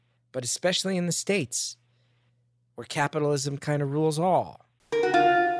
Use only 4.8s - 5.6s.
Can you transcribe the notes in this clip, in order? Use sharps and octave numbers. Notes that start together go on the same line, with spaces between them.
A#4
F#4
F4